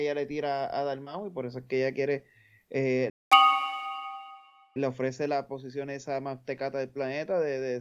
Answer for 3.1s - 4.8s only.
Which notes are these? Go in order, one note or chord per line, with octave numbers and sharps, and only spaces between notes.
G5 C#6 D#6 C#7 F7 F#7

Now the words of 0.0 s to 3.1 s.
ella le tira a Dalmau y por eso es que ella quiere eh,